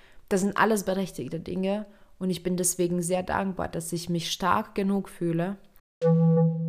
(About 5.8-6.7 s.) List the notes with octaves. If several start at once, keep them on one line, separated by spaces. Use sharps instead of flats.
E3